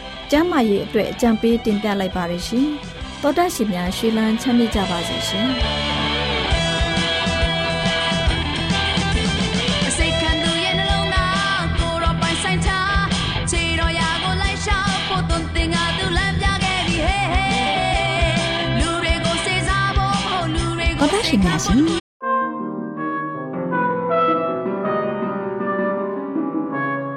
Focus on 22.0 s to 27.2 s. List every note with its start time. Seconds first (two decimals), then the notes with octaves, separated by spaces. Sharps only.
22.22 A#3 C5
22.41 D#3
22.60 G3
22.78 G3
22.97 D#3 C#5
23.16 D#3
23.34 C3
23.53 F2
23.72 A2 B4
23.90 B3
24.10 B3 E5
24.28 E3
24.47 B2
24.66 G3
24.84 C#2 D#5
25.04 C#2
25.22 G3
25.41 B2
25.60 G3 D5
25.79 G3
25.97 G#3
26.16 C#4
26.35 E3
26.53 E3
26.72 C#3 C#5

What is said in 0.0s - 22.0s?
ကျမ်းမာရေးအတွက်အကြံပေးတင်ပြလိုက်ပါရရှင်။သောတရှင်များရှေးလန်းချမ်းမြေ့ကြပါစေရှင်။ရှင်များရှင်